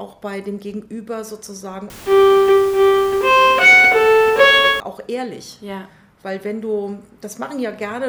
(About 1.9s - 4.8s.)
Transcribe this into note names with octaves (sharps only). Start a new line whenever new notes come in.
G4
G4
C5
F#5
A4
C#5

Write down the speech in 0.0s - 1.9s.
auch bei dem Gegenüber sozusagen